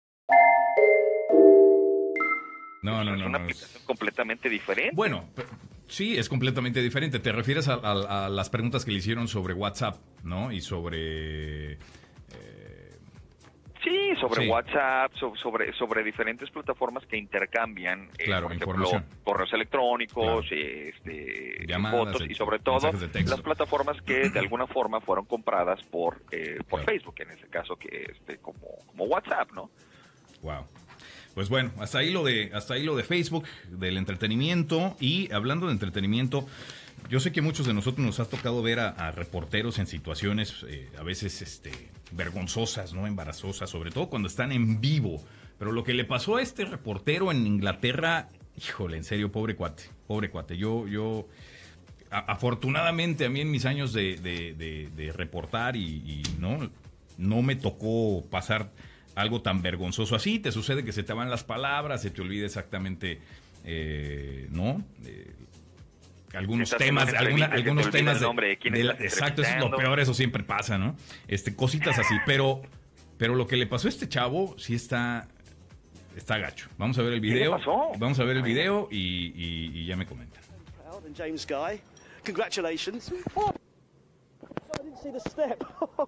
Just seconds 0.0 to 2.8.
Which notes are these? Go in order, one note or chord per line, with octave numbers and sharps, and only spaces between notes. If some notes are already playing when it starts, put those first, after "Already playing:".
E5 F5 G5 A#5 A6 C7
G#4 A4 C#5 D#5 C7
D#4 E4 G4 A#4 B4 E5
E6 C7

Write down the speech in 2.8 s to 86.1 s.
No, no, es una aplicación completamente diferente. Bueno, Sí, es completamente diferente. Te refieres a, las preguntas que le hicieron sobre WhatsApp, ¿no? Y sobre... Eh, sí, sobre WhatsApp, sobre, sobre diferentes plataformas que intercambian, eh, claro, información. correos electrónicos, este, fotos y sobre todo las plataformas que de alguna forma fueron compradas por, eh, por Facebook, en ese caso que este, como, como WhatsApp, ¿no? Wow. Pues bueno, hasta ahí lo de, hasta ahí lo de Facebook, del entretenimiento. Y hablando de entretenimiento, yo sé que muchos de nosotros nos ha tocado ver a, reporteros en situaciones eh, a veces este, vergonzosas, ¿no? Embarazosas, sobre todo cuando están en vivo. Pero lo que le pasó a este reportero en Inglaterra, híjole, en serio, pobre cuate, pobre cuate. Yo, yo, afortunadamente a mí en mis años de, reportar y, y, no, no me tocó pasar algo tan vergonzoso así, te sucede que se te van las palabras, se te olvida exactamente, eh, ¿no? Eh, algunos temas, algunos temas de, exacto, eso es lo peor, eso siempre pasa, ¿no? Este, cositas así, pero, pero lo que le pasó a este chavo sí está, está gacho. Vamos a ver el video, vamos a ver el video y, y, ya me comentan. James Guy, congratulations. Oh, I didn't see the step.